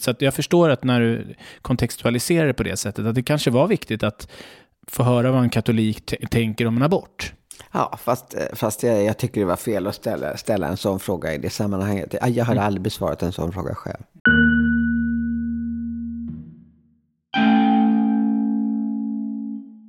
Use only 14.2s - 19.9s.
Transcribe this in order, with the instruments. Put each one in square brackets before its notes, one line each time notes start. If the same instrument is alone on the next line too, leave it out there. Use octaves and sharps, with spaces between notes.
[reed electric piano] D#2 A#3 F#6
[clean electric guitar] A3 C#4 G5